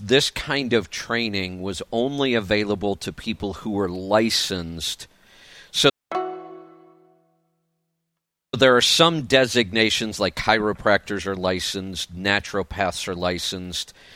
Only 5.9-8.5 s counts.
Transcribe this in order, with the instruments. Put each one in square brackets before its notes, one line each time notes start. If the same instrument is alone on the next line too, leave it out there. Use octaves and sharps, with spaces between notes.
[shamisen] E3 F#4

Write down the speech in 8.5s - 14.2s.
there are some designations, like chiropractors are licensed, naturopaths are licensed,